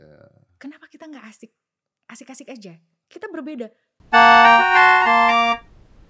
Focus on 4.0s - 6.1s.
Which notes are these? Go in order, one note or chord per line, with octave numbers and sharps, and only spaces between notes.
A#3 F#5 A5
G5 A#5
F#4
A5 C6
A#5
A#3 A5 C6
A#5 D6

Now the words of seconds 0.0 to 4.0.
Ya. Kenapa kita nggak asik? Asik-asik aja. Kita berbeda.